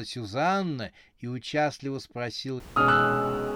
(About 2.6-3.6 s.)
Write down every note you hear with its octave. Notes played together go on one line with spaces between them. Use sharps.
B2 G#3 C#4 D#6 F6
E6 F#6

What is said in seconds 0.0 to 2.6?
Сюзанна и участливо спросила